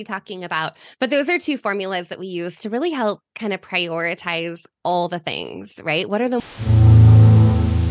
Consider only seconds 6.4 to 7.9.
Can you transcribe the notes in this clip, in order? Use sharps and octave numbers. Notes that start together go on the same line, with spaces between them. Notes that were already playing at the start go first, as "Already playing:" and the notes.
E2 A2